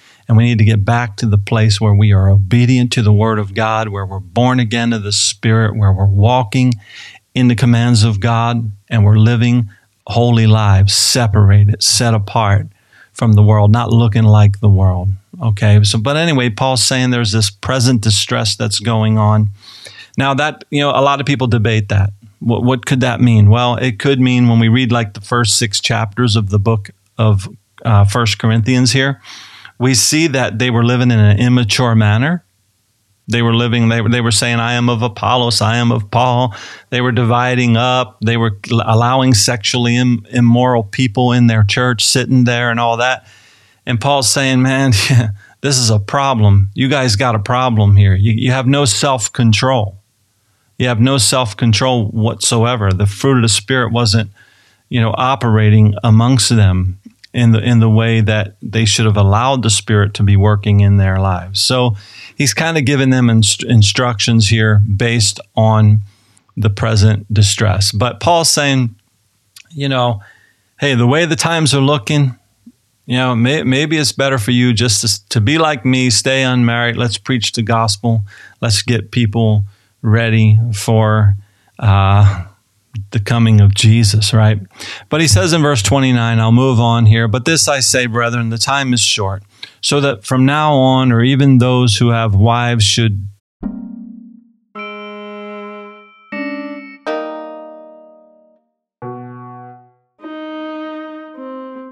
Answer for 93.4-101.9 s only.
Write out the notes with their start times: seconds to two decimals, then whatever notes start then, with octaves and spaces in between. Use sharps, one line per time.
93.63 G3 G#3 A#3 C4
94.76 G#3 E6 D7
96.32 G#3 C#4 D4 A#6 C#7 E7
97.07 G3 A#3 D#4
99.02 B2
100.21 D#4
101.36 C4